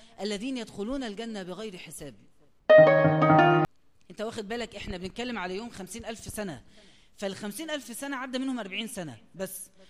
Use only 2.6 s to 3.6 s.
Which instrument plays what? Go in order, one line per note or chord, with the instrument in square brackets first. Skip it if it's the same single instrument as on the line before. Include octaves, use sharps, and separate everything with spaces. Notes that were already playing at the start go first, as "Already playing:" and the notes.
[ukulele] D#5
[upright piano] D#3
[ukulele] C#5
[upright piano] D#3
[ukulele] D#4
[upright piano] D#3
[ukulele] F4